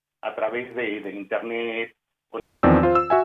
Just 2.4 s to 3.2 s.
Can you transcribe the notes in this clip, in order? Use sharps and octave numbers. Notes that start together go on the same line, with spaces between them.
E2 D#3 F3 C4 D5 E6
F4 C5
E6
F#4 E5 G#5